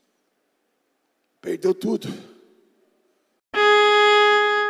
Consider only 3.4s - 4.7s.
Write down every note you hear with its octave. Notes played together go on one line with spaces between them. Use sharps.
G#4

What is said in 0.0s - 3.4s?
Perdeu tudo.